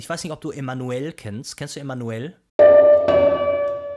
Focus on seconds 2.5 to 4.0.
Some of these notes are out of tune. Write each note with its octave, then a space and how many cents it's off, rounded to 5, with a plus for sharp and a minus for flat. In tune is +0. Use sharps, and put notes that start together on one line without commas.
D5 +10
D5 -40